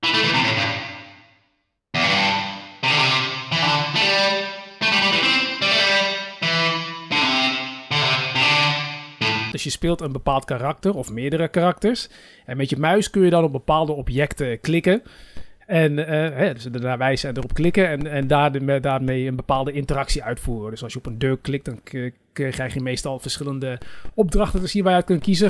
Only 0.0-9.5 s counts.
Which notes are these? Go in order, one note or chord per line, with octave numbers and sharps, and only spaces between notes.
E3
A3
E3
C3
A2
G2
E2
G2
C3
D3
C3
E3
D3
A3
G3
A3
G3
G3
E3
C4
G3
A3
G3
E3
D3
C3
D3
C3
C3
D3
A2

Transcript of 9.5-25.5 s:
Dus je speelt een bepaald karakter of meerdere karakters. En met je muis kun je dan op bepaalde objecten klikken. En uh, hè, dus daar wijzen en erop klikken en, en daar, daarmee een bepaalde interactie uitvoeren. Dus als je op een deur klikt, dan krijg je meestal verschillende opdrachten te zien waar je uit kunt kiezen.